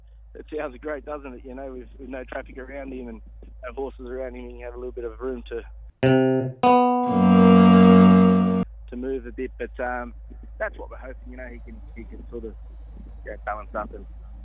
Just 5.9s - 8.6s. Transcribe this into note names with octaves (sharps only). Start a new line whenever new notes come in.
C3
B3
F#2 A#3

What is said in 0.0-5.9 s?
it sounds great, doesn't it? You know, with, with no traffic around him and have horses around him, you have a little bit of room to